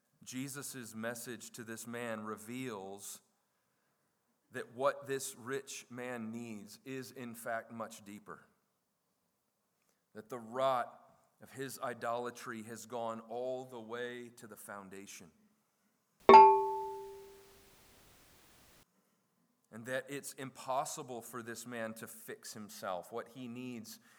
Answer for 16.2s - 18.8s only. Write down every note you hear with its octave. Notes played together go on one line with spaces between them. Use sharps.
G4 A5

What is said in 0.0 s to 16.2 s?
Jesus' message to this man reveals that what this rich man needs is, in fact, much deeper. That the rot of his idolatry has gone all the way to the foundation.